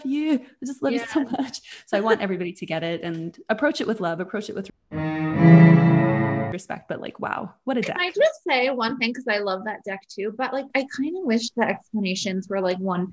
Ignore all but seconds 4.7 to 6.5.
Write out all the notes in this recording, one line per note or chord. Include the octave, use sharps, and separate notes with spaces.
D#3
A2 C#3 E3 F3 G3 E4
A2 C#3